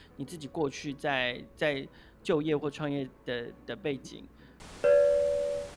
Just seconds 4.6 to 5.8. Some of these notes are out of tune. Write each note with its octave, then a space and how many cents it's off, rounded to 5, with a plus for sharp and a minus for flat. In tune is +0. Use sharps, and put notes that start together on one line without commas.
B4 +0 D5 -40